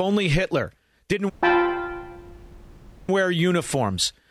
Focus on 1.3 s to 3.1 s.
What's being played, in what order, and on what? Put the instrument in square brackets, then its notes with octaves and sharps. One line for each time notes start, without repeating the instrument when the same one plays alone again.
[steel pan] F4 G5 A5 B5